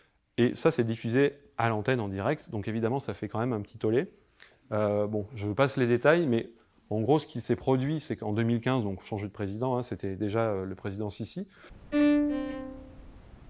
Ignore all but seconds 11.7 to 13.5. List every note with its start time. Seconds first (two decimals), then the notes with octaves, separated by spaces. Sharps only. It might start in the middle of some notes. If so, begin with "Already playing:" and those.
11.93 D4
12.30 C4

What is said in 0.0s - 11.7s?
Et ça, c'est diffusé à l'antenne en direct, donc évidemment, ça fait quand même un petit tollé. bon, je passe les détails, mais en gros, ce qui s'est produit, c'est qu'en 2015, donc changé de président, hein, c'était déjà le président Sisi.